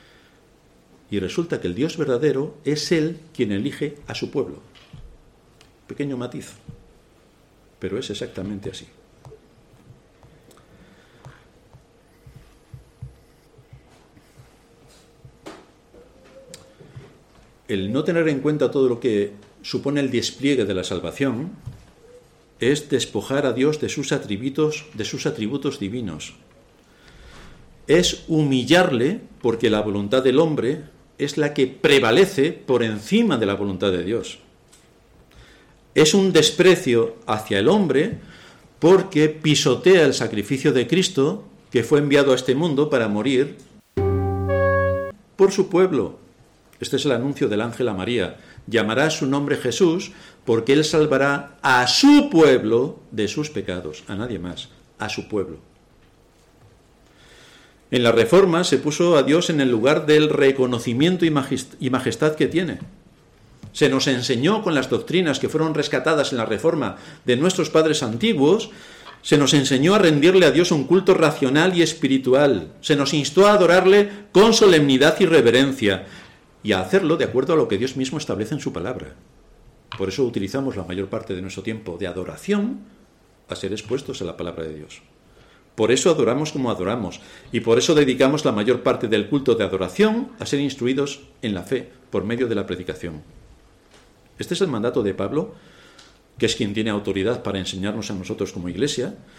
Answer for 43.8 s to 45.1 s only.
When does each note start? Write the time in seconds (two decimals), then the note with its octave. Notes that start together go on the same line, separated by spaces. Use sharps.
43.97 F#2 C#4 G4
44.49 C#5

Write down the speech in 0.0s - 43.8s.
Y resulta que el Dios verdadero es Él quien elige a su pueblo. Pequeño matiz, pero es exactamente así. El no tener en cuenta todo lo que supone el despliegue de la salvación es despojar a Dios de sus atributos, de sus atributos divinos. Es humillarle porque la voluntad del hombre es la que prevalece por encima de la voluntad de Dios. Es un desprecio hacia el hombre porque pisotea el sacrificio de Cristo que fue enviado a este mundo para morir